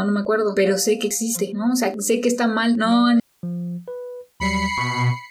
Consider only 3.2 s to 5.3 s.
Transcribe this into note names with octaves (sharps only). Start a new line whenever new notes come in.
F3
B4
D#2 F#3 G3 B5 C7 C#7
B2 C#6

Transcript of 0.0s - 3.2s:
no me acuerdo, pero sé que existe, ¿no? O sea, sé que está mal. No han